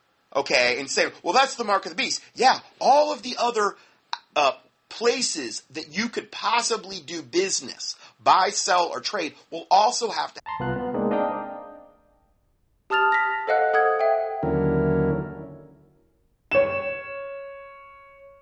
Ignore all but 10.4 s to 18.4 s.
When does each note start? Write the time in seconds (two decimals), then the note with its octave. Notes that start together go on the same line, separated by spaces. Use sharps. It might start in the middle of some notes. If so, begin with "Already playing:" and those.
10.46 A5 A#5 C6
10.60 C2 B3 F4 F#6
10.76 B3
10.94 G#3 A#3 C4 D4 D#4
11.11 D4 D#5 F5 G5 A#5
12.90 G4 A5 D#6 F6 A6 F7
13.12 A#6 B6
13.47 A4 C5 D#5 F5 F#5 F#6
13.73 A4 F#5 D#6 G#6
13.99 E5 G5
14.43 D#2 D3 F#3 C#4 E4 A#4
16.51 C#5 E7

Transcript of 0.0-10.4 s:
okay, and saying, well, that's the mark of the beast. Yeah, all of the other uh, places that you could possibly do business, buy, sell, or trade will also have to